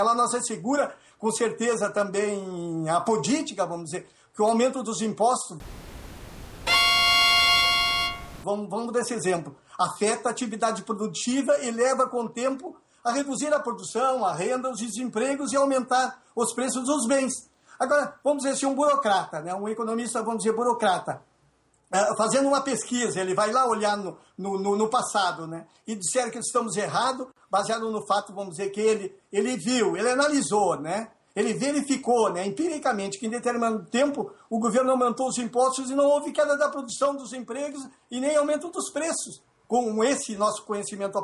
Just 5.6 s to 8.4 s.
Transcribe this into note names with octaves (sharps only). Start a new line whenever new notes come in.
F5 C#6